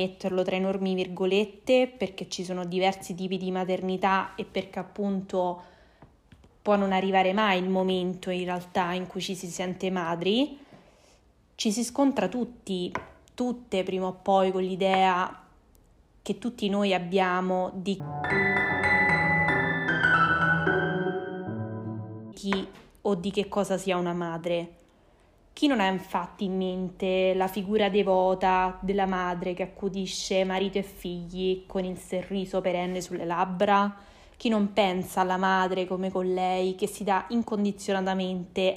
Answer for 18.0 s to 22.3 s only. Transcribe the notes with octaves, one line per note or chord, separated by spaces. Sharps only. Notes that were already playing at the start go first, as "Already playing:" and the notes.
Already playing: F#2 D3
A6
G3 B6
A6
F#2
B6
E2 B6
C3 A6
E3 G6
F#6
E6
E2
F#6
F#3 G6
F#3
A2
A2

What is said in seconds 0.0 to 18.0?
metterlo tra enormi virgolette perché ci sono diversi tipi di maternità e perché appunto può non arrivare mai il momento in realtà in cui ci si sente madri, ci si scontra tutti, tutte prima o poi con l'idea che tutti noi abbiamo di